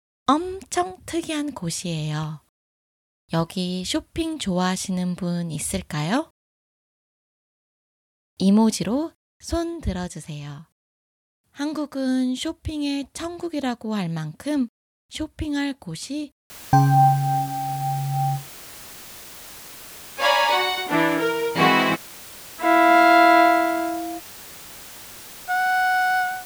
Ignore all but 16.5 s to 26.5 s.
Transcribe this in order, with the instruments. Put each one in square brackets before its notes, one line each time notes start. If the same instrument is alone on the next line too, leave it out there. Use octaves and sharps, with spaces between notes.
[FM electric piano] C#3 G5
[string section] C#5 D5 F5 G#5 A#5 B5
F#4 F#5
E3 D4
A#4
E3 G#3 C4 E4 F#4
[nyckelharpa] E4 F5
[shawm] F#5